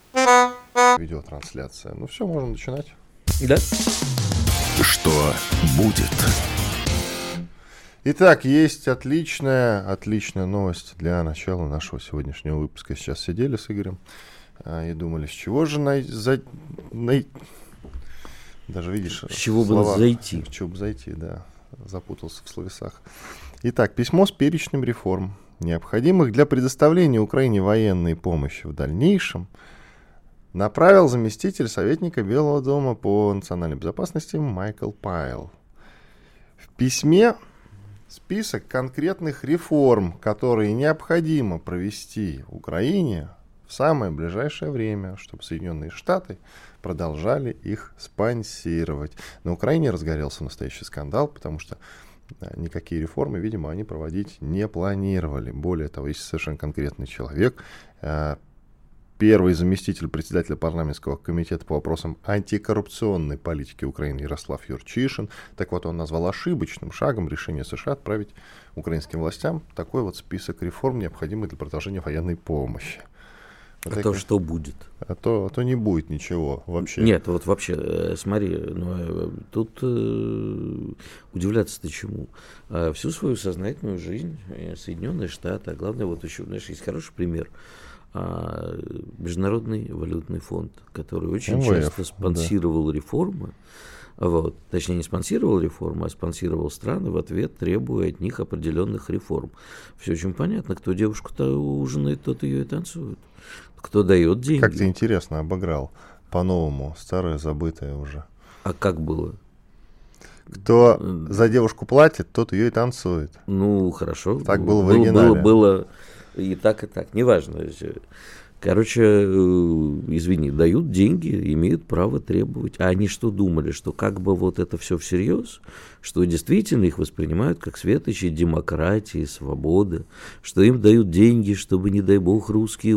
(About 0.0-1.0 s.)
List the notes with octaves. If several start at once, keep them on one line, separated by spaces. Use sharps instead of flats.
C4
B3
B3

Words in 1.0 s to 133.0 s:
видеотрансляция. Ну все, можно начинать. Да. Что будет? Итак, есть отличная, отличная новость для начала нашего сегодняшнего выпуска. Сейчас сидели с Игорем а, и думали, с чего же най... За... Най... Даже видишь, с чего бы зайти. С чего бы зайти, да. Запутался в словесах. Итак, письмо с перечнем реформ, необходимых для предоставления Украине военной помощи в дальнейшем, направил заместитель советника Белого дома по национальной безопасности Майкл Пайл. В письме список конкретных реформ, которые необходимо провести Украине в самое ближайшее время, чтобы Соединенные Штаты продолжали их спонсировать. На Украине разгорелся настоящий скандал, потому что никакие реформы, видимо, они проводить не планировали. Более того, есть совершенно конкретный человек, э, первый заместитель председателя парламентского комитета по вопросам антикоррупционной политики Украины Ярослав Юрчишин. Так вот, он назвал ошибочным шагом решения США отправить украинским властям такой вот список реформ, необходимый для продолжения военной помощи. Вот а то что будет? А то, а то не будет ничего вообще. Нет, вот вообще, э, смотри, ну, э, тут э, удивляться-то чему? А всю свою сознательную жизнь э, Соединенные Штаты, а главное, вот еще, знаешь, есть хороший пример. А, Международный валютный фонд, который очень МВФ, часто спонсировал да. реформы, вот. Точнее, не спонсировал реформы, а спонсировал страны в ответ, требуя от них определенных реформ. Все очень понятно. Кто девушку-то ужинает, тот ее и танцует. Кто дает деньги. Как ты интересно обыграл по-новому, старое забытое уже. А как было? Кто за девушку платит, тот ее и танцует. Ну, хорошо. Так было в оригинале. Было, было и так, и так. Неважно. Короче, э, извини, дают деньги, имеют право требовать. А они что думали, что как бы вот это все всерьез, что действительно их воспринимают как светочи демократии, свободы, что им дают деньги, чтобы, не дай бог, русские